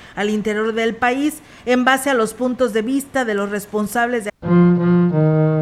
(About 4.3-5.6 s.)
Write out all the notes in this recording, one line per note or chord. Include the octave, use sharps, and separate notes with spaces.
F3
F3
D#3